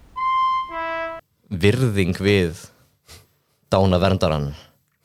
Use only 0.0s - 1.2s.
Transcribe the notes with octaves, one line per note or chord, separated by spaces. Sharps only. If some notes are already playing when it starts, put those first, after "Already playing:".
C6
E4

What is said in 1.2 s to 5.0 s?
virðing við dána verndaran